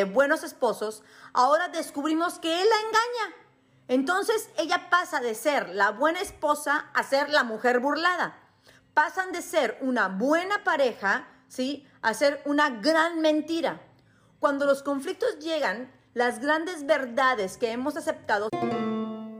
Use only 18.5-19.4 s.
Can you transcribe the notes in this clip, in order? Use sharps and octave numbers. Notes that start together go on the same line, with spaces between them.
F4
A#3
A3